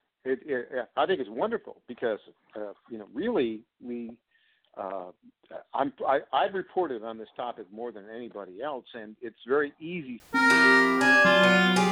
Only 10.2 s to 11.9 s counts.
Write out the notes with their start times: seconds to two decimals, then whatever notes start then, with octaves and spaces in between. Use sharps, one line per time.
10.34 C4 A#4
10.50 F3 E4 G4
11.01 D4 G#5
11.25 F#3 F4
11.43 B3
11.76 G4 G#4